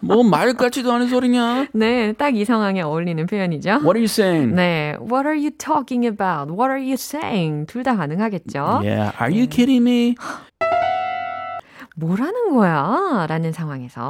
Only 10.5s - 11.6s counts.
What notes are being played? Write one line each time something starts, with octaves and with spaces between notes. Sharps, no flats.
E5
F5
F#5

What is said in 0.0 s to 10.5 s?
뭐 말 같지도 않은 소리냐? 네, 딱 이 상황에 어울리는 표현이죠. What are you saying? 네, What are you talking about? What are you saying? 둘 다 가능하겠죠. Yeah, are you kidding me?